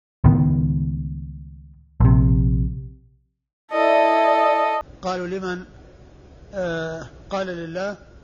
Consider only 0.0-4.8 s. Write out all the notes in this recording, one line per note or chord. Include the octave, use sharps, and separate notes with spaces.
C#2 A2 D#3 B3
A#1 C3
E4 A4 D5 D#5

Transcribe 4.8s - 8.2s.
قالوا لمن؟ آه قال لله